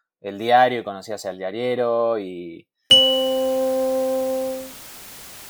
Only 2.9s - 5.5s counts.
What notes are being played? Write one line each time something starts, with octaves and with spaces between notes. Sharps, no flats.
C4 F#7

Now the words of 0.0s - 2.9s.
el diario y conocías al diariero y,